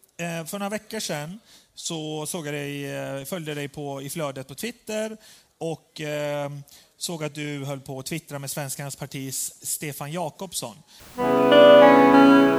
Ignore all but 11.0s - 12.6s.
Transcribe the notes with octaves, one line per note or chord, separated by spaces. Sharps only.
C#3 E3 G3 B3
D4
C#4
C#4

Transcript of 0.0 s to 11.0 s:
eh, för några veckor sedan så såg jag dig, eh, följde dig på, i flödet på Twitter och eh, såg att du höll på att twittra med Svenskarnas partis Stefan Jakobsson.